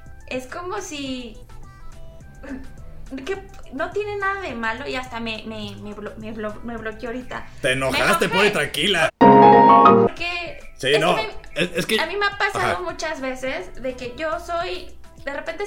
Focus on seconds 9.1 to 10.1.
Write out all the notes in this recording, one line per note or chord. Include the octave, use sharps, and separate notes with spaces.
C#3 G#3 C4 A#5
A#5
G#5
A#5
C#6
A#2 G3 A#3 D#6